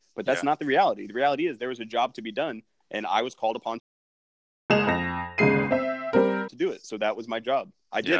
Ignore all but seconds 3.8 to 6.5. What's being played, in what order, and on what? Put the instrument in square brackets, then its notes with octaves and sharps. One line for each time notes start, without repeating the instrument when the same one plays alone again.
[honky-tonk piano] F#1 G#3 G#4 D#5 E7 F7
F2 A#6
G1 D#2 C#3 G#3 C7 D#7
C4 E5
G3 C4 A#4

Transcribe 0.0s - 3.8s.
But that's yeah. not the reality. The reality is there was a job to be done, and I was called upon